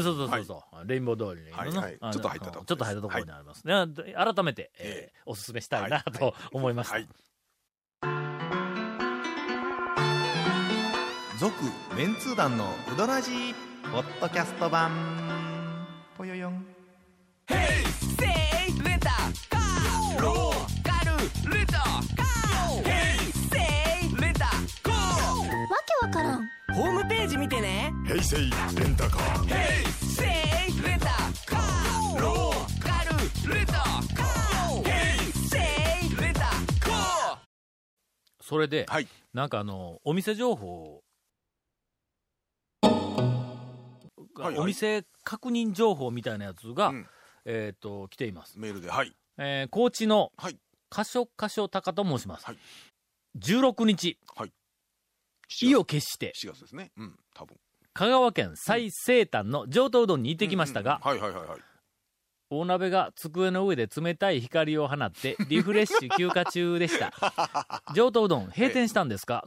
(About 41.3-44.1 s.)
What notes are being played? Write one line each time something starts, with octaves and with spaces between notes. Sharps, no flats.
G2 G#3 A#3 B3 D#5 A5
B2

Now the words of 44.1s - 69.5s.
が、はいはい。お店確認情報みたいなやつが、うんえっ、と、来ています。メールで、はい。えー高知の、はい。カショカショタカと申します。はい 16日、はい。意を決して、7月ですね。うん、多分。香川県最西端の上等うどんに行ってきましたが、はいはいはいはい。大鍋が机の上で冷たい光を放って、 リフレッシュ休暇中でした。上等うどん閉店したんですか？